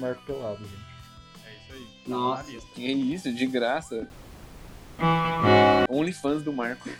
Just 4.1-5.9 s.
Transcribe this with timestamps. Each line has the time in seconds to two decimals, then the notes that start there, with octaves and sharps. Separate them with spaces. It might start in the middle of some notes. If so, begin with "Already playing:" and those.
5.00 E3
5.41 G#2 C#4 F#4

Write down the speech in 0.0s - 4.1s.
Marco Pelado, gente. É aí. Nossa. Tá lista. Que isso, de graça.